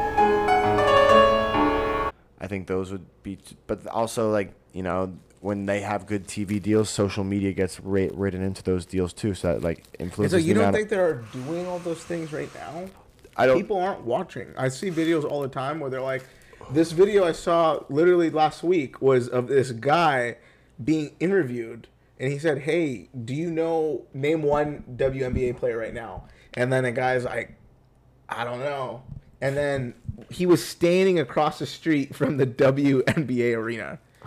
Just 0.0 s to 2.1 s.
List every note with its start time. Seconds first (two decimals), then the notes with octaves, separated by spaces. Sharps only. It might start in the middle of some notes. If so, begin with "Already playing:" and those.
Already playing: A1 A4 G#5
0.17 G#3 G#5
0.48 F#5
0.63 G#2
0.78 D5
0.87 C#5
0.97 D5
1.09 A3 C#5
1.54 D2